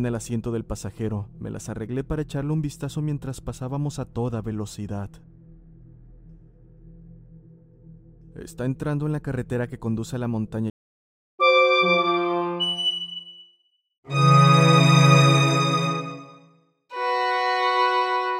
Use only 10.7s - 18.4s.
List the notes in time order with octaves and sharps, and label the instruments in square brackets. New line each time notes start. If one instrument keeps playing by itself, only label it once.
[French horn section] F#4 C5 [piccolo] D6
[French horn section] F3
[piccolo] F#7
[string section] C#3 E3 D#6
[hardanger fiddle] F#4 B4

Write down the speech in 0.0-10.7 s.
en el asiento del pasajero, me las arreglé para echarle un vistazo mientras pasábamos a toda velocidad. Está entrando en la carretera que conduce a la montaña